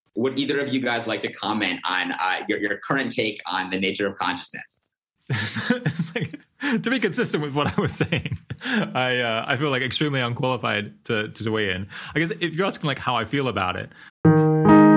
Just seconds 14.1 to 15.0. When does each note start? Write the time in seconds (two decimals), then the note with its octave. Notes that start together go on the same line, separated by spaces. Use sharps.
14.25 D#3
14.65 G#3 D#4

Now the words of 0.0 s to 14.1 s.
would either of you guys like to comment on uh, your, your current take on the nature of consciousness? like, to be consistent with what I was saying, I uh, I feel like extremely unqualified to to weigh in. I guess if you're asking like how I feel about it,